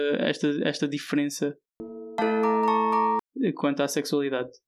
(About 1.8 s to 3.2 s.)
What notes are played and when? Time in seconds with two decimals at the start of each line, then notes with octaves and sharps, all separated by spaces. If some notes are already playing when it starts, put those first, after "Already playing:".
Already playing: A#3 E4 A4
2.18 A3 E4 A4 F5 A5
2.43 A#5 D6
2.63 A#5
2.68 A5 C#6
2.92 A#5 D6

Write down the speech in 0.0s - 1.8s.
esta, esta diferença